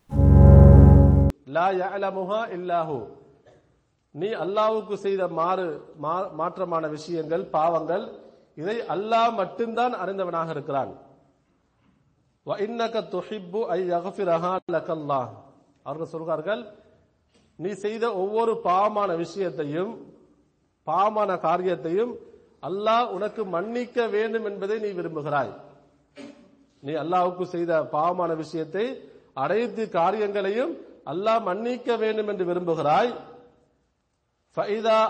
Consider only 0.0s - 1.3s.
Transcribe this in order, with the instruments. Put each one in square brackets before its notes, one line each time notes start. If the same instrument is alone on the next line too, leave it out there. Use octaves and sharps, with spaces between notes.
[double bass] C#2 F#2